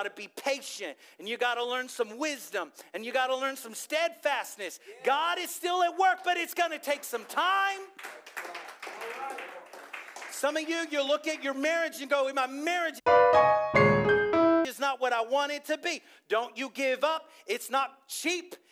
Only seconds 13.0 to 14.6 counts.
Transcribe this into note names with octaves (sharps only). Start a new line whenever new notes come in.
B4 D5 F5
D#5 G#5 C#6
D#1 G#3 C#5 C7
G#4 G6
E4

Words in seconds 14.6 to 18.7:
is not what I want it to be. Don't you give up. It's not cheap.